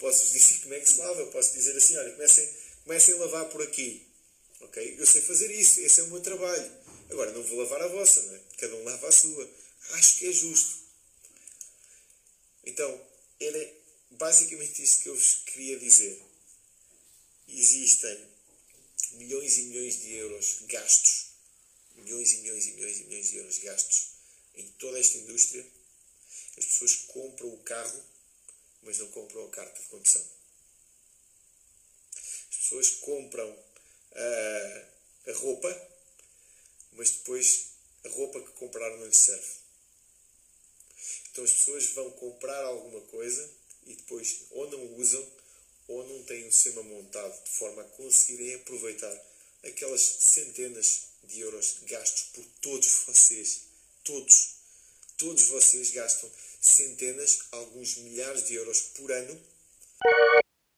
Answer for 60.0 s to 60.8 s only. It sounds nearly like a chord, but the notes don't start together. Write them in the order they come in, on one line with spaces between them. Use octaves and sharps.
F#5 A#4 C#6 D5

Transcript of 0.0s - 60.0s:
posso dizer como é que se lava, eu posso dizer assim, olha, comecem, comecem a lavar por aqui. Ok? Eu sei fazer isso, esse é o meu trabalho. Agora, não vou lavar a vossa, é? Cada um lava a sua. Acho que é justo. Então, era basicamente isso que eu vos queria dizer. Existem milhões e milhões de euros gastos, milhões e milhões e milhões e milhões de euros gastos em toda esta indústria. As pessoas compram o carro, mas não compram a carta de condução. As pessoas compram a, a roupa, mas depois a roupa que compraram não lhes serve. Então as pessoas vão comprar alguma coisa e depois ou não usam ou não têm o sistema montado de forma a conseguirem aproveitar aquelas centenas de euros gastos por todos vocês. Todos. Todos vocês gastam centenas, alguns milhares de euros por ano